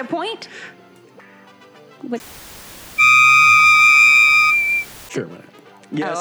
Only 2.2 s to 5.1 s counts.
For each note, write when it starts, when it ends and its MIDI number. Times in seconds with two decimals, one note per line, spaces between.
2.98 4.49 87
2.98 4.80 98